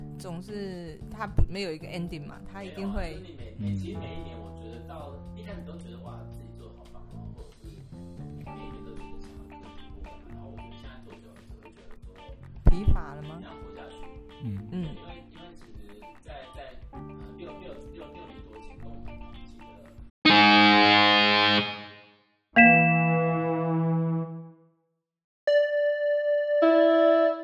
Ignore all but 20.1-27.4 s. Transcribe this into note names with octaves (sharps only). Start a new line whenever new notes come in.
D#4 G#4
E3 A#3 F5 B6 E7
D5
E4